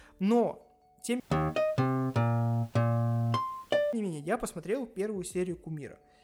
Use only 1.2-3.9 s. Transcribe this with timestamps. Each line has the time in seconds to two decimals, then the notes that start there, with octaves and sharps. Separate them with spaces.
1.31 D#2
1.56 D#5
1.78 C3
2.16 A#2
2.75 A#2
3.34 C6
3.72 D5